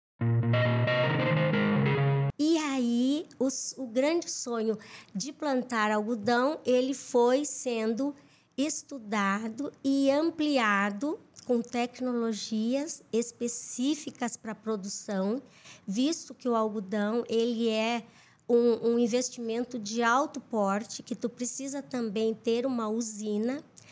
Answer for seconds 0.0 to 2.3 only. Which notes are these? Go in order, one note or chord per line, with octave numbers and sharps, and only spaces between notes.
A#2
A#2
D#5
A#2
C3 D#5
A#4
D#3
C5
D#3
C5
G#3 A#4
C#3
G#4
C#3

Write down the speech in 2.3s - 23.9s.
E aí o grande sonho de plantar algodão ele foi sendo estudado e ampliado com tecnologias específicas para produção, visto que o algodão ele é um, um investimento de alto porte, que tu precisa também ter uma usina.